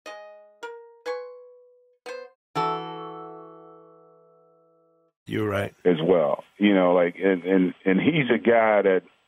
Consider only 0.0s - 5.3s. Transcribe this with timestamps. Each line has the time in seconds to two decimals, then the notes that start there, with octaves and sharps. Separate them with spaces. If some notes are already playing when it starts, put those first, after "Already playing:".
0.06 G#3 D#5
0.63 A#4
1.06 B4 G#5 C6 C#6
2.06 B3 C5
2.55 E3 F#4 A4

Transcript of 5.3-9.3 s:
You're right. as well. You know, like and and and he's a guy that